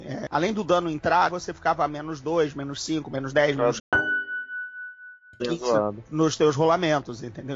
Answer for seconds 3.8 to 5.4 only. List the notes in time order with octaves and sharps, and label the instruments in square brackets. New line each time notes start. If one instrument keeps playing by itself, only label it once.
[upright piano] F#6